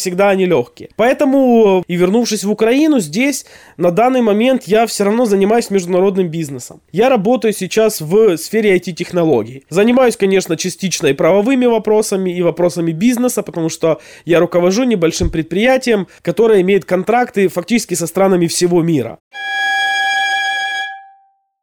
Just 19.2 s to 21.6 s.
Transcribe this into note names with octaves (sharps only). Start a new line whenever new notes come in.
G5 G#6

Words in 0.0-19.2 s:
всегда они легкие. Поэтому, и вернувшись в Украину, здесь на данный момент я все равно занимаюсь международным бизнесом. Я работаю сейчас в сфере IT-технологий. Занимаюсь, конечно, частично и правовыми вопросами, и вопросами бизнеса, потому что я руковожу небольшим предприятием, которое имеет контракты фактически со странами всего мира.